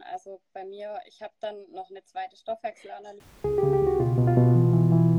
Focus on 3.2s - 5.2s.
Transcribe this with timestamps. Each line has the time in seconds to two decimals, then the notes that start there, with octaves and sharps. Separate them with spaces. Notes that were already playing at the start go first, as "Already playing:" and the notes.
3.44 C#2 G#4
3.58 C#3 G4
3.73 G4
3.82 C#2 F#4
4.00 B2 F4
4.18 B2
4.27 F4
4.37 B2
4.55 E3
4.73 E3
4.92 E3